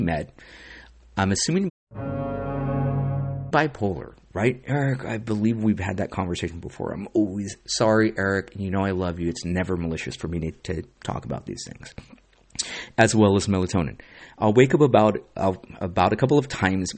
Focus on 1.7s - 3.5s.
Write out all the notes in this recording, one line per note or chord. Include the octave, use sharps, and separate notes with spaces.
G1 C#3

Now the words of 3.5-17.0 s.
bipolar, right, Eric? I believe we've had that conversation before. I'm always sorry, Eric. You know I love you. It's never malicious for me to, to talk about these things. As well as melatonin. I'll wake up about uh, about a couple of times,